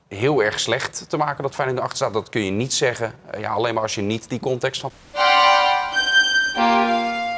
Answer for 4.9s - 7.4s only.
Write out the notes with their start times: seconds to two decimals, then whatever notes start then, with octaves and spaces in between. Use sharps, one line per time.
5.14 D5 F#5 G5 B5 C6 F6
5.94 G6
6.54 A#3 F4 G4
6.84 F5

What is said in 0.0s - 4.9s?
heel erg slecht te maken dat Feyenoord erachter staat... dat kun je niet zeggen, eh, ja, alleen maar als je niet die context van